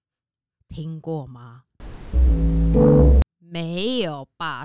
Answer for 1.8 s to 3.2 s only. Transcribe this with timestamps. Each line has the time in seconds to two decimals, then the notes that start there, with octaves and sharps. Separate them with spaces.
2.13 B1
2.27 A1
2.74 D3 A3 B3
2.96 C2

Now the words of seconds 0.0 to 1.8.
听过吗？